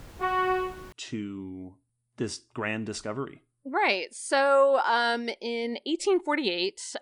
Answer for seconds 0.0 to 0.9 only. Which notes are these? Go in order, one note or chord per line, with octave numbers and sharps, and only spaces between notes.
F#4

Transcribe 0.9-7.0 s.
to this grand discovery? Right. So, um, in 1848,